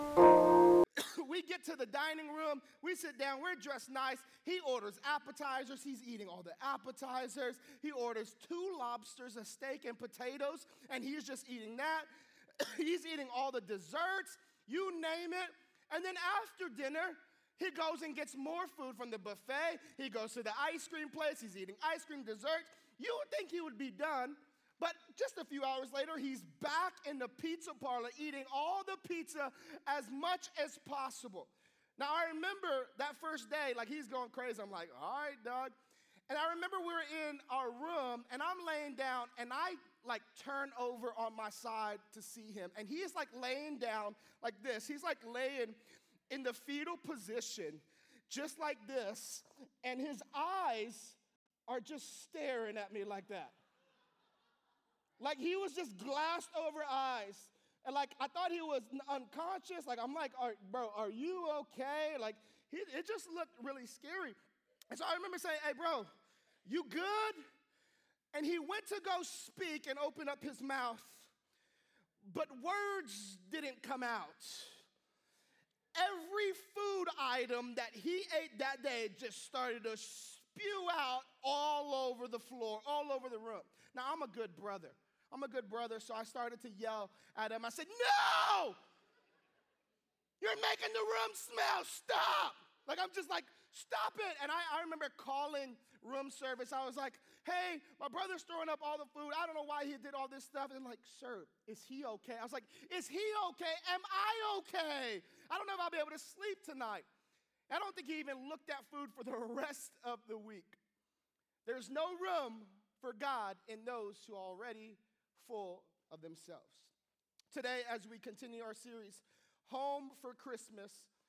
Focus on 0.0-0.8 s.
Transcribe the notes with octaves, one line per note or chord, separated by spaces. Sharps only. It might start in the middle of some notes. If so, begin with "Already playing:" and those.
Already playing: D4
F3 A#3 D#4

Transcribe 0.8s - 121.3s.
we get to the dining room, we sit down, we're dressed nice. He orders appetizers, he's eating all the appetizers. He orders two lobsters, a steak, and potatoes, and he's just eating that. he's eating all the desserts, you name it. And then after dinner, he goes and gets more food from the buffet. He goes to the ice cream place, he's eating ice cream, dessert. You would think he would be done, but just a few hours later, he's back in the pizza parlor eating all the pizza as much as possible. Now, I remember that first day, like he's going crazy. I'm like, all right, Doug. And I remember we were in our room and I'm laying down and I like turn over on my side to see him. And he is like laying down like this. He's like laying in the fetal position, just like this. And his eyes are just staring at me like that. Like he was just glassed over eyes. And like I thought he was unconscious. Like I'm like, bro, are you okay? Like he, it just looked really scary. And so I remember saying, hey, bro, you good? And he went to go speak and open up his mouth, but words didn't come out. Every food item that he ate that day just started to spew out all over the floor, all over the room. Now, I'm a good brother. I'm a good brother, so I started to yell at him. I said, No! You're making the room smell. Stop! Like, I'm just like, stop it. And I, I remember calling room service. I was like, hey, my brother's throwing up all the food. I don't know why he did all this stuff. And like, sir, is he okay? I was like, is he okay? Am I okay? I don't know if I'll be able to sleep tonight. I don't think he even looked at food for the rest of the week. There's no room for God in those who already full of themselves. Today, as we continue our series, Home for Christmas,